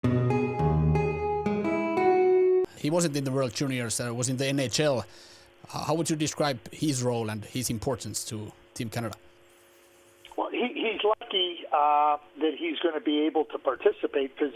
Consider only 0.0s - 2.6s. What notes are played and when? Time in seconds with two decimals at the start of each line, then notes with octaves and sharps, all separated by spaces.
0.04 B2
0.30 G#4
0.59 D#2
0.95 G#4
1.46 G#3
1.64 E4
1.97 F#4